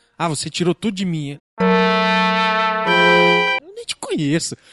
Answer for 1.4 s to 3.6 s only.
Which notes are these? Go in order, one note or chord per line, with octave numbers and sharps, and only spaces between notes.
F#3 A3 A#4
F3 G#4 C5 G5 B5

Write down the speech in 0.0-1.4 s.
Ah, você tirou tudo de mim.